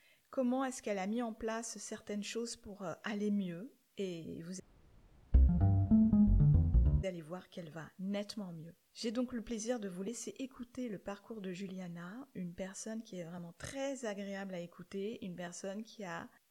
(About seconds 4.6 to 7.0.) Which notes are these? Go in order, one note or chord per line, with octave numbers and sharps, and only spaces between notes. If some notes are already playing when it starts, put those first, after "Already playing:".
C2
F3
G2
A3
G#3
F#1
D3
E2
A#1
D2